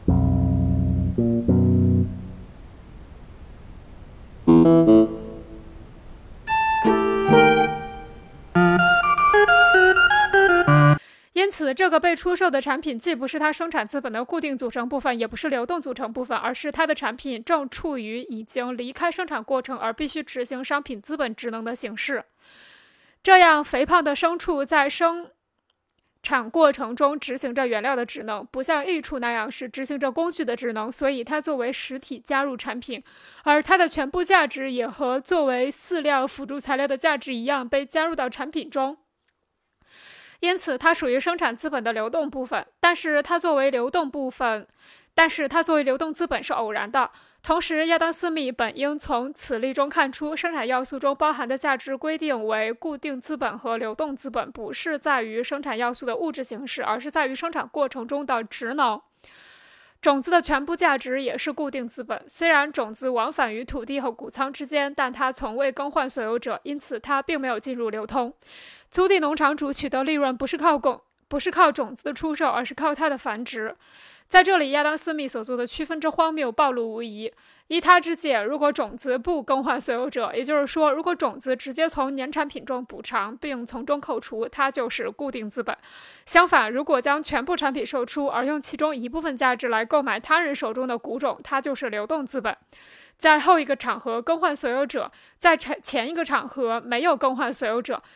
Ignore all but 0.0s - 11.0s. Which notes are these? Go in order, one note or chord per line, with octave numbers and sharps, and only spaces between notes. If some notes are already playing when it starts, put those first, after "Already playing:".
B1 F2
A#2
F#2 B2
E2
E3
A2
A5
A3 E4 G4 A4
D#3 A3 A#4 G5
F3
F5
D6
D6
G#4
F5
F#4
F6
G#5
G4
F4
D3